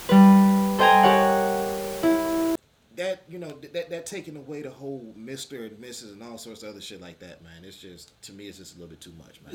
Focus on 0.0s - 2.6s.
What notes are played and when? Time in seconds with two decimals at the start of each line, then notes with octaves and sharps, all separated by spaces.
0.09 G3 B4
0.78 A4 C5 D#5 G5 G#5 A#5
1.03 G4 A#4 C#5 F#5
2.03 E4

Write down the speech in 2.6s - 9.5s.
that you know that that taking away the whole Mister and Mrs. and all sorts of other shit like that, man. It's just to me, it's just a little bit too much, man.